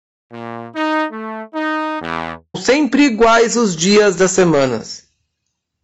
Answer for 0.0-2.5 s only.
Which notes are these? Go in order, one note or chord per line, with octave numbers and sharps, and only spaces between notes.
A#2
D#4
A3
D#4
E2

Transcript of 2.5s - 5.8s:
sempre iguais os dias das semanas.